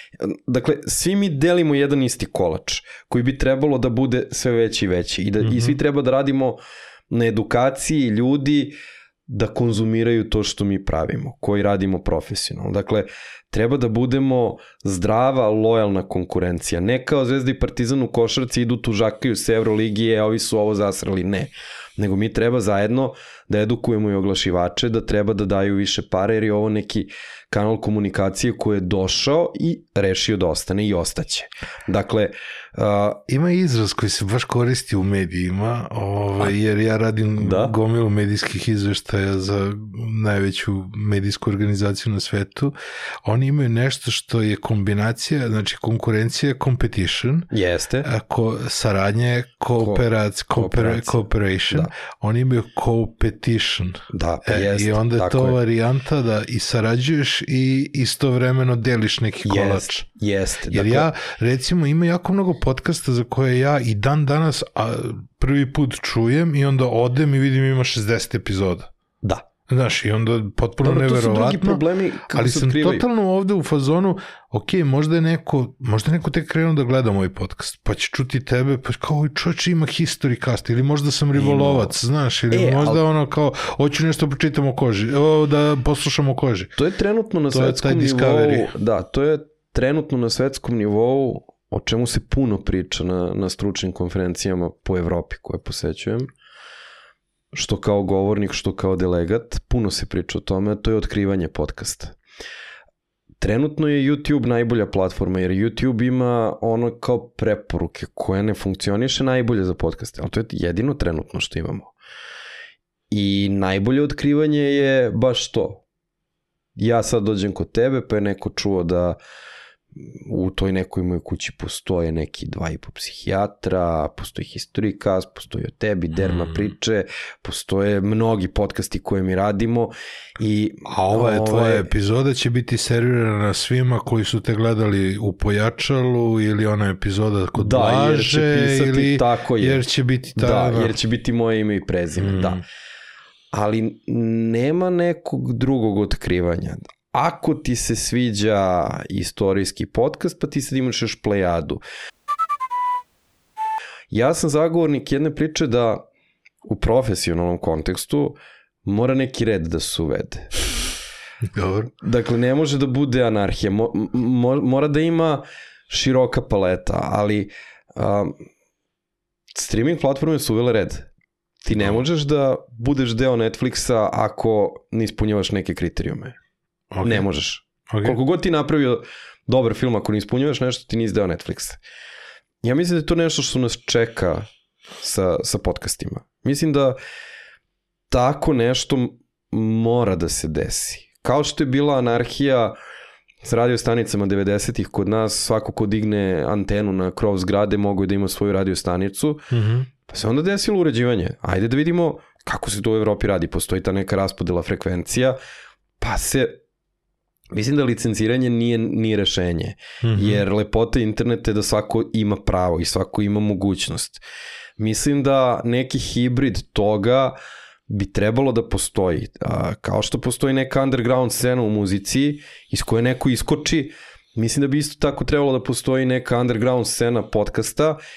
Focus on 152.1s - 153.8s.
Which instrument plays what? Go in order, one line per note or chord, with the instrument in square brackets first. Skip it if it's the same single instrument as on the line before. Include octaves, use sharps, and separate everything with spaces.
[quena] D6
E6
D6
C6
B5
A5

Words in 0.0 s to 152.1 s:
Dakle, svi mi delimo jedan isti kolač koji bi trebalo da bude sve veći i veći i, da, mm -hmm. i svi mhm. treba da radimo na edukaciji ljudi da konzumiraju to što mi pravimo, koji radimo profesionalno. Dakle, treba da budemo zdrava, lojalna konkurencija. Ne kao Zvezda i Partizan u košarci idu tužakaju se Evroligije, a ovi su ovo zasrali. Ne. Nego mi treba zajedno da edukujemo i oglašivače, da treba da daju više pare, jer je ovo neki kanal komunikacije koji je došao i rešio da ostane i ostaće. Dakle, uh, ima izraz koji se baš koristi u medijima, ovaj, jer ja radim da? gomilu medijskih izveštaja za najveću medijsku organizaciju na svetu. Oni imaju nešto što je kombinacija, znači konkurencija competition. Jeste. Ko, saradnje, kooperac, Ko, cooperation. Da. Oni imaju competition. Da, pa jeste. I onda je to je. varijanta da i sarađuješ i istovremeno deliš neki kolač. Jest, jeste. Jer dakle... ja, recimo, ima jako mnogo podcasta za koje ja i dan danas a, prvi put čujem i onda odem i vidim ima 60 epizoda. Da. Znaš, i onda potpuno Dobro, neverovatno. To su drugi problemi kako ali sam otkrivaju. totalno ovde u fazonu, ok, možda je neko, možda je neko tek krenuo da gleda moj podcast, pa će čuti tebe, pa kao čovječ ima history cast, ili možda sam rivolovac, Ima. znaš, ili e, možda ali... ono kao, hoću nešto pročitam o koži, o, da poslušam o koži. To je trenutno na to svetskom nivou, da, to je trenutno na svetskom nivou o čemu se puno priča na, na stručnim konferencijama po Evropi koje posećujem što kao govornik, što kao delegat, puno se priča o tome, to je otkrivanje podcasta. Trenutno je YouTube najbolja platforma, jer YouTube ima ono kao preporuke koje ne funkcioniše najbolje za podcaste, ali to je jedino trenutno što imamo. I najbolje otkrivanje je baš to. ja sad dođem kod tebe, pa je neko čuo da u toj nekoj mojoj kući postoje neki dva i po psihijatra, postoji history cast, postoji o tebi, derma Mm. priče, postoje mnogi podcasti koje mi radimo i A ova je tvoja ove- epizoda će biti servirana svima koji su te gledali u Pojačalu ili ona epizoda kod Da, jer će Blaže pisati ili tako je. jer će biti ta, Da, jer će biti moje ime i prezime, Mm. da. Ali nema nekog drugog otkrivanja. Ako ti se sviđa istorijski podcast, pa ti sad imaš još plejadu.